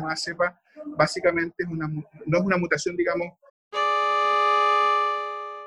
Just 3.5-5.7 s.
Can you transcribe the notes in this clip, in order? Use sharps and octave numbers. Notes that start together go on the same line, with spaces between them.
G#4 D5